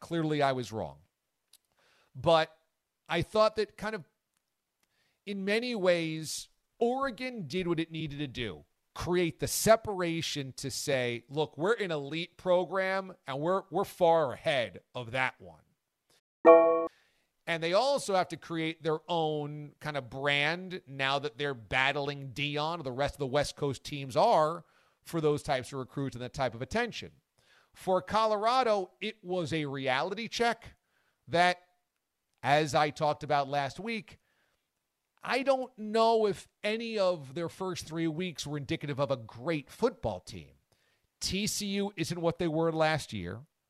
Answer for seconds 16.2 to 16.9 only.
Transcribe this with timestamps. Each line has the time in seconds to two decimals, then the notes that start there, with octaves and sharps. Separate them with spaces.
16.45 E4 B4 E5 G#5 C#6